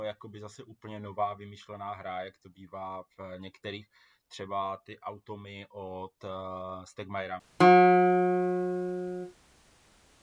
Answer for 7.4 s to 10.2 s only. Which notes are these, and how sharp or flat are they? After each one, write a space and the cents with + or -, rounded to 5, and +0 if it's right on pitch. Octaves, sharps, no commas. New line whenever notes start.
F#3 -40